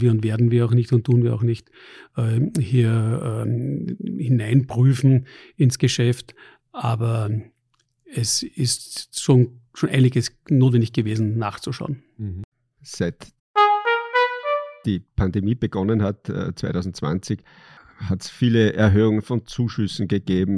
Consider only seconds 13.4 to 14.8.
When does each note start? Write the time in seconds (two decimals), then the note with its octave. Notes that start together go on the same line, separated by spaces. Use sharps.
13.57 G#4
13.86 A#4
14.14 B4
14.45 D5